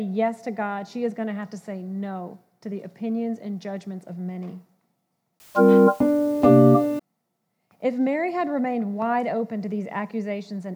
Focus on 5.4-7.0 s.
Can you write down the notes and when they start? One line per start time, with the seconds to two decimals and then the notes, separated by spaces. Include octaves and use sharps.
5.56 G3 C4 F4 A#4
6.00 D4
6.43 C3 A#3 D4 G4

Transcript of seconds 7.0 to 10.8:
If Mary had remained wide open to these accusations and